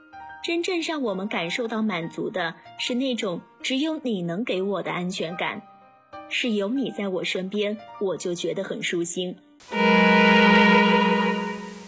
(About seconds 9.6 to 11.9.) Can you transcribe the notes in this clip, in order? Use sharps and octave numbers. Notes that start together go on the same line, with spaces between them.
F#3 G#3 A#4 B4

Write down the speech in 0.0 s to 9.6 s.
真正让我们感受到满足的是那种只有你能给我的安全感。是有你在我身边，我就觉得很舒心，